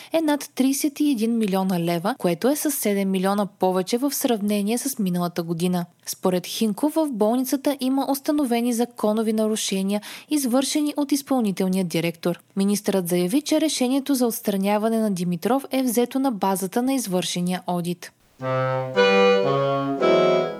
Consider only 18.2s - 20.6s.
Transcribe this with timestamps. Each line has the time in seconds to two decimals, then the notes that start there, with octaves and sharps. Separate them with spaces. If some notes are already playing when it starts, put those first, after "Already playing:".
18.41 C3
18.96 G3 B4
19.44 C#3
19.99 E3 F#3 G#3 B3 C4 E4